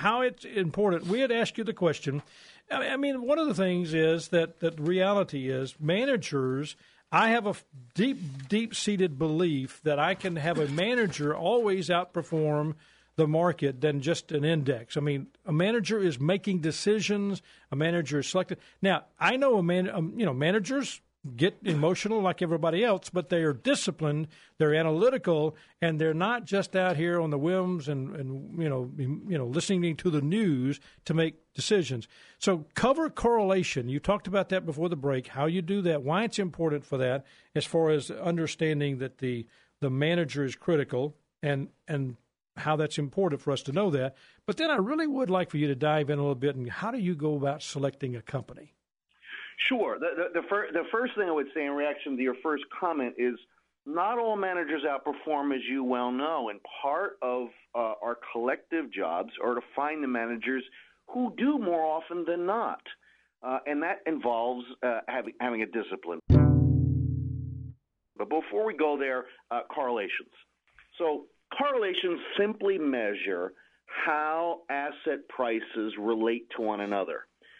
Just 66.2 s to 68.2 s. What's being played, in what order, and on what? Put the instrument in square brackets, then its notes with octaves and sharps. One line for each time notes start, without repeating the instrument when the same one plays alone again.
[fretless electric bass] F2 B2 D3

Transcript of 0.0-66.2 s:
how it's important. We had asked you the question. I mean, one of the things is that that reality is managers. I have a deep, deep seated belief that I can have a manager always outperform the market than just an index. I mean, a manager is making decisions. A manager is selected. Now, I know a man. Um, you know, managers get emotional like everybody else, but they are disciplined, they're analytical, and they're not just out here on the whims and, and you know you know listening to the news to make decisions. So cover correlation. You talked about that before the break. How you do that? Why it's important for that, as far as understanding that the the manager is critical and and how that's important for us to know that. But then I really would like for you to dive in a little bit and how do you go about selecting a company? Sure. The, the, the, fir- the first thing I would say in reaction to your first comment is not all managers outperform, as you well know. And part of uh, our collective jobs are to find the managers who do more often than not. Uh, and that involves uh, having, having a discipline.